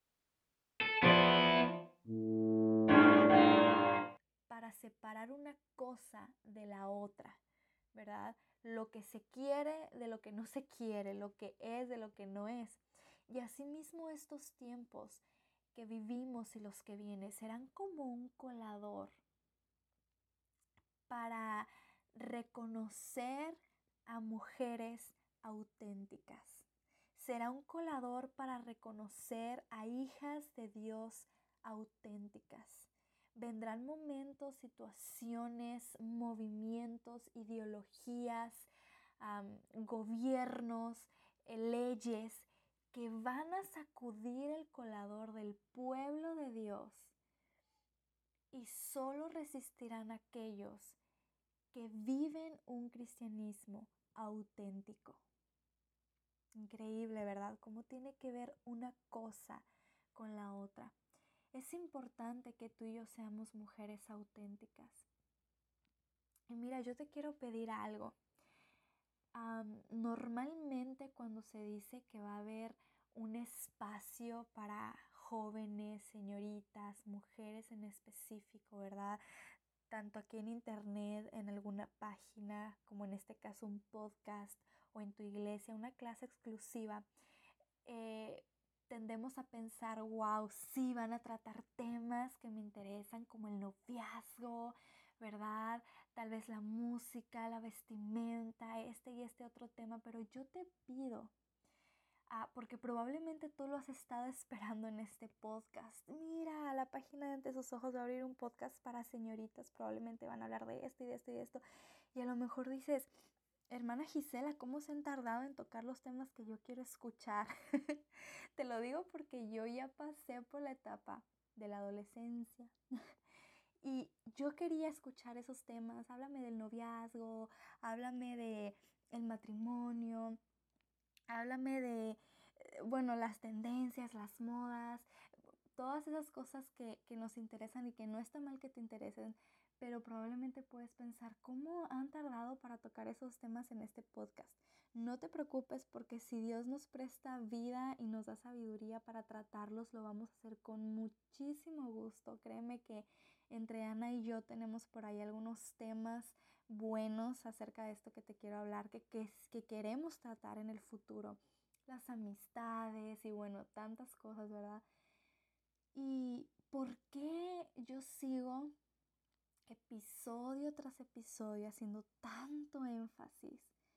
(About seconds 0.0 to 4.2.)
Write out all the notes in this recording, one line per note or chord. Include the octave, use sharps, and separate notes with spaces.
A4
F3 B3 E4 C5 D5
A2
G2 C#4 D4
G2 A#2 A#3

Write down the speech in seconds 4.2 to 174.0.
para separar una cosa de la otra. ¿Verdad? Lo que se quiere de lo que no se quiere, lo que es de lo que no es. Y asimismo estos tiempos que vivimos y los que vienen serán como un colador para reconocer a mujeres auténticas. Será un colador para reconocer a hijas de Dios auténticas. Vendrán momentos, situaciones, movimientos, ideologías, gobiernos, eh, leyes que van a sacudir el colador del pueblo de Dios y solo resistirán aquellos que viven un cristianismo auténtico. Increíble, ¿verdad? ¿Cómo tiene que ver una cosa con la otra? Es importante que tú y yo seamos mujeres auténticas. Y mira, yo te quiero pedir algo. normalmente cuando se dice que va a haber un espacio para jóvenes, señoritas, mujeres en específico, ¿verdad? Tanto aquí en internet, en alguna página, como en este caso un podcast o en tu iglesia, una clase exclusiva, eh, tendemos a pensar, wow, sí, van a tratar temas que me interesan como el noviazgo, ¿verdad? Tal vez la música, la vestimenta, este y este otro tema, pero yo te pido, ah, porque probablemente tú lo has estado esperando en este podcast. Mira, la página de Ante sus ojos va a abrir un podcast para señoritas, probablemente van a hablar de esto y de esto y de esto. Y a lo mejor dices, Hermana Gisela, ¿cómo se han tardado en tocar los temas que yo quiero escuchar? Te lo digo porque yo ya pasé por la etapa de la adolescencia y yo quería escuchar esos temas. Háblame del noviazgo, háblame de matrimonio, háblame de, eh, bueno, las tendencias, las modas, todas esas cosas que, que nos interesan y que no está mal que te interesen, pero probablemente puedes pensar cómo han tardado para tocar esos temas en este podcast. No te preocupes porque si Dios nos presta vida y nos da sabiduría para tratarlos, lo vamos a hacer con muchísimo gusto. Créeme que entre Ana y yo tenemos por ahí algunos temas buenos acerca de esto que te quiero hablar, que, que, que queremos tratar en el futuro. Las amistades y bueno, tantas cosas, ¿verdad? ¿Y por qué yo sigo episodio tras episodio haciendo tanto énfasis